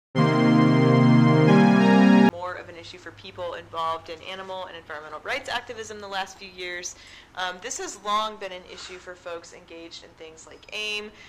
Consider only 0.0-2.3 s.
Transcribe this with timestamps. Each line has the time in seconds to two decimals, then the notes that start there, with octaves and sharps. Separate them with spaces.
0.15 C3 D#3 A#3 C6
1.46 C3 G3 A#3 G#5
1.80 A#5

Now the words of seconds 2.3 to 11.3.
more of an issue for people involved in animal and environmental rights activism the last few years, um, this has long been an issue for folks engaged in things like AIM,